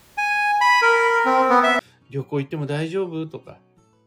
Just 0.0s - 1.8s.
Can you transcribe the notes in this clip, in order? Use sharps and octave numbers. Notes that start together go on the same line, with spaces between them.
G#5
B5
A#4
C4
B3
E5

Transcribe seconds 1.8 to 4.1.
旅行行っても大丈夫とか、